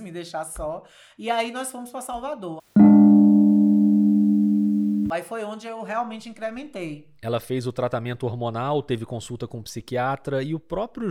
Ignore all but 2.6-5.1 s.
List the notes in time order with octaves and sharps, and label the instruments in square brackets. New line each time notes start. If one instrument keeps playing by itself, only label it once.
[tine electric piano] G#3 D4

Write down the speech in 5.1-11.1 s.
Aí foi onde eu realmente incrementei. Ela fez o tratamento hormonal, teve consulta com um psiquiatra e o próprio